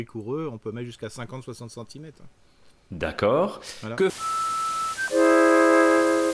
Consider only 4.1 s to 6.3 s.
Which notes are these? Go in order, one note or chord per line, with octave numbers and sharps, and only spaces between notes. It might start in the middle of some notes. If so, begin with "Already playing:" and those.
E6
G6
E4 G#4 C5 D5